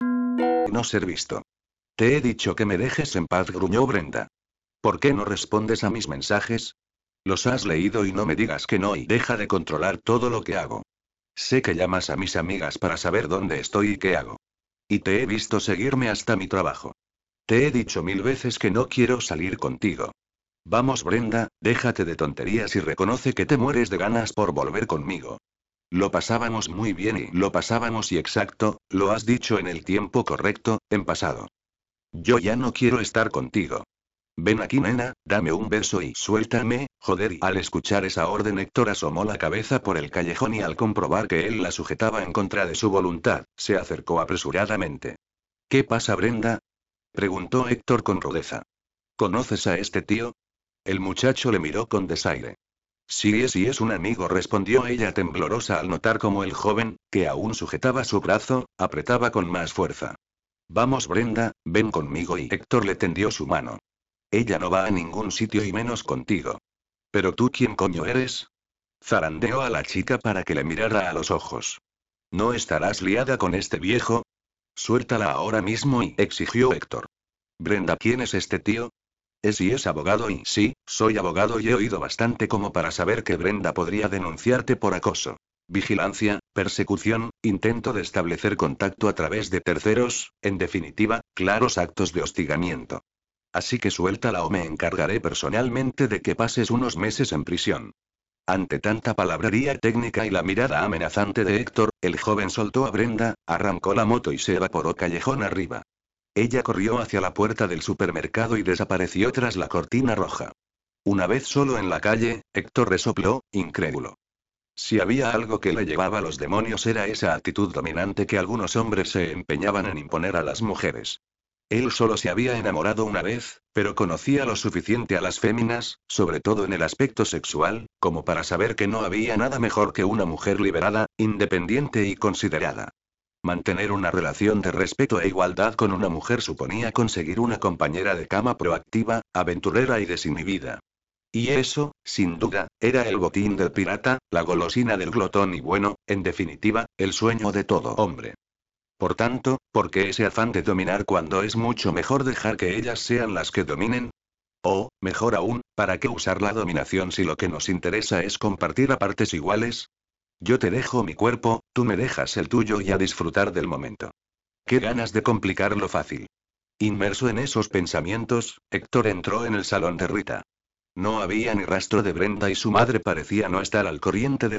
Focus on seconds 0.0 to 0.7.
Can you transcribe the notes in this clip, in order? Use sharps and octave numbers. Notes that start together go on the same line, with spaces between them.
B3
E4 B4 F#5